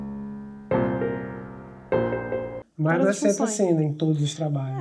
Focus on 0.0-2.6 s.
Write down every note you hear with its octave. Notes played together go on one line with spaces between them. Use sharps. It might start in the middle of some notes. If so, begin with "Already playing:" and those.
Already playing: C#2
C2 A#2 C5
A#4
A#1 A#2 C5
C5
C5